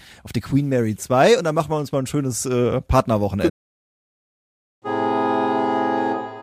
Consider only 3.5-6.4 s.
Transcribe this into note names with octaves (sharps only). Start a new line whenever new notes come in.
A2 C3 G#4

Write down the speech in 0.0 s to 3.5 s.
Auf die Queen Mary 2 und dann machen wir uns mal ein schönes äh, Partnerwochenende.